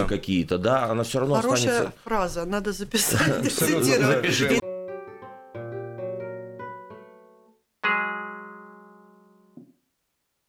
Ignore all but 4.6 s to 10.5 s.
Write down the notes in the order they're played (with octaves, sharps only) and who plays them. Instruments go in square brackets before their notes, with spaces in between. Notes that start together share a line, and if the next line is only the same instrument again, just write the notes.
[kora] F#3
G4
A4
C4
A#2
G4
F#3
A#4
B4
A3
[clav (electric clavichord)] F#3 G#3 G#4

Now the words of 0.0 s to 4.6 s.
какие-то, да, она все равно Хорошая останется. фраза, надо записать, цитировать.